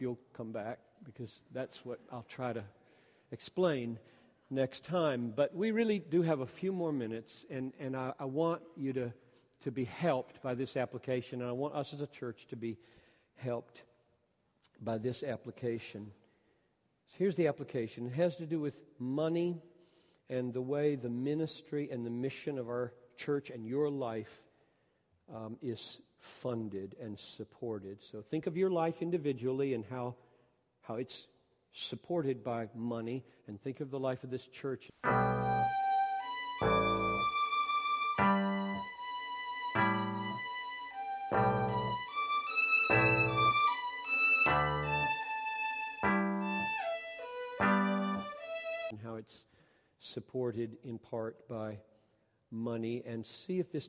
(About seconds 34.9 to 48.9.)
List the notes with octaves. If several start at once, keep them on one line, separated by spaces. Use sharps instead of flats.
B1 B2 G3 B3 G5
G5
G5
B5
A1 G2 E3 D6
D6
G2 G3 D4 G4 B5
B5
A2 G3 E4
B5
G5
B1 A2 G3 G5
B5
D6
E6
B1 A2 A3 E4
D6
B5
E6
D2 D3 A3 D4 B5
A5
A5
G2 G3 E4 G4
A5
E5
B4
G2 G3 B3 D4 G4 D5
E5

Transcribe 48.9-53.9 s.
and how it's supported in part by money, and see if this